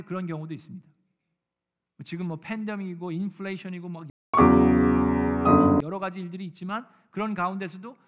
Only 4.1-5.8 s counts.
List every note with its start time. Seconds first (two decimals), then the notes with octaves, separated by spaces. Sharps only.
4.34 C#6
4.37 E2 C#3 F#3 D6
5.45 G1 F#2 D3 D#6